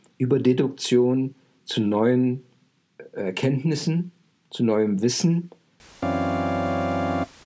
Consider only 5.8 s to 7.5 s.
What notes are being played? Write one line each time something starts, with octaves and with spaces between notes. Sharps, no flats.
F#2 E3 C4 C#4 D5 F5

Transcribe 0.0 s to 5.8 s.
über Deduktion zu neuen Erkenntnissen, zu neuem Wissen